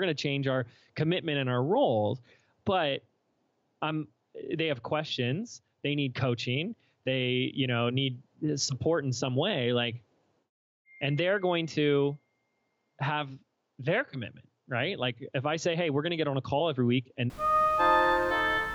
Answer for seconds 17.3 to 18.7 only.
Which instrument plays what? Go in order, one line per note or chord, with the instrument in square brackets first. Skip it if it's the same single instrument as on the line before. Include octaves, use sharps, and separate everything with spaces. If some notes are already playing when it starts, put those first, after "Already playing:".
[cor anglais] D#5
[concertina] D#4 F4 C5 [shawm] A5
[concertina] D#4 [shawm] A4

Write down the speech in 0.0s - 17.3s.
going to change our commitment and our roles. But I'm they have questions, they need coaching, they, you know, need support in some way, like, and they're going to have their commitment, right? Like, if I say, hey, we're going to get on a call every week and